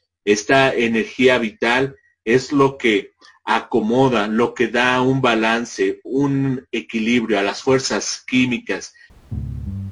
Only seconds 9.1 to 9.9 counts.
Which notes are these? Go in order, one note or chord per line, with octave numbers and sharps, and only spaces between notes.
C#2 G#2 B2
G2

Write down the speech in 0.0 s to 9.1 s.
Esta energía vital es lo que acomoda, lo que da un balance, un equilibrio a las fuerzas químicas